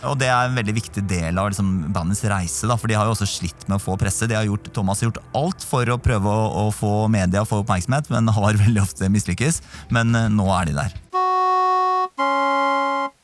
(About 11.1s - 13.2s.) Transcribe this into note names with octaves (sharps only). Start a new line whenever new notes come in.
F#4
C#4 C6